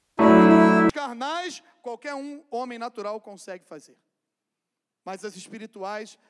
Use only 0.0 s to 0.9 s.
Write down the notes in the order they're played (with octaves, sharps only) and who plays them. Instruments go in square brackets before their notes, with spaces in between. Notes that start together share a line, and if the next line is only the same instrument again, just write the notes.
[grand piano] F#3 A3 D4 [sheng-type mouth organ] E4
[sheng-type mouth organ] E4